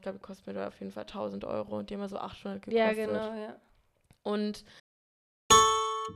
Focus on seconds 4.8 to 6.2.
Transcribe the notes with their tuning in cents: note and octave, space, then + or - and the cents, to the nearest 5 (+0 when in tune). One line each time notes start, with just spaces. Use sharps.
A4 +0 C#6 +0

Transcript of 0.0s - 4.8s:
Ich glaube, die kosten mir da auf jeden Fall 1000 Euro und die haben mal so 800 gekostet. ja, genau, ja. Und